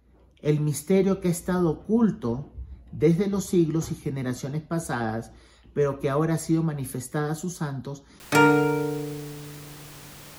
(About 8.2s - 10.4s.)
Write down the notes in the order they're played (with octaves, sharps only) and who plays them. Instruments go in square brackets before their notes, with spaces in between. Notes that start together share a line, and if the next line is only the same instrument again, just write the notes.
[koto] D3 A#4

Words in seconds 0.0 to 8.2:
el misterio que ha estado oculto desde los siglos y generaciones pasadas, pero que ahora ha sido manifestada a sus santos,